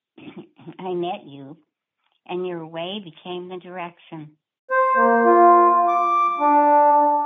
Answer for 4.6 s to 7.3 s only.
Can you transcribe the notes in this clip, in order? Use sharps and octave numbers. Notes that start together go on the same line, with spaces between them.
C5
A#3
F4
D6
D4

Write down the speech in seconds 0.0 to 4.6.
I met you, and your way became the direction.